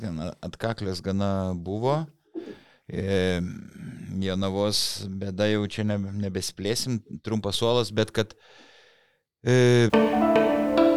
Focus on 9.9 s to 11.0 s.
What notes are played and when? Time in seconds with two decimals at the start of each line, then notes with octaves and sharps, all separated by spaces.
9.93 A3 D4 D5
10.13 F#5
10.21 E4 E5
10.36 A3
10.49 D4 D5
10.66 C5
10.77 D4 E4 D5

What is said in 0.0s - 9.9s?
gana atkaklės gana buvo. E, Jonavos bėda jau čia ne, nebesplėsim, trumpas suolas, bet kad e,